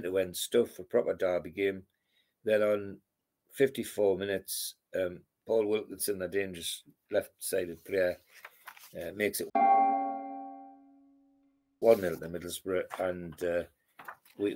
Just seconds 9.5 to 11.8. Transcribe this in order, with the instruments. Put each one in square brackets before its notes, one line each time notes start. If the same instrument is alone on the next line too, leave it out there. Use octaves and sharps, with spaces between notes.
[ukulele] C#4 F5 G5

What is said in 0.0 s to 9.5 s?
to end stuff, a proper derby game. Then on 54 minutes, um, Paul Wilkinson, the dangerous left-sided player, uh, makes it